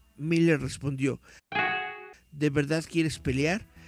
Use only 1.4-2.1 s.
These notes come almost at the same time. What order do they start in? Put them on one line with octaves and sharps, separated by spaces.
G5 G#4 F#4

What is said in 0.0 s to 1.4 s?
Miller respondió,